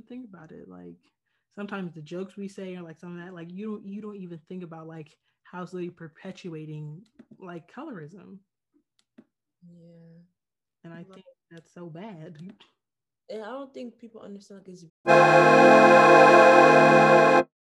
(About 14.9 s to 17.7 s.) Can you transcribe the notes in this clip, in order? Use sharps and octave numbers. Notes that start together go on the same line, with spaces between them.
D#3 A3 C4 F4 C5 G#5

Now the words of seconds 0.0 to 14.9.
think about it. Like sometimes the jokes we say are like some of that like you don't you don't even think about like how's really perpetuating like colorism. Yeah. And I think that's so bad. And I don't think people understand like it's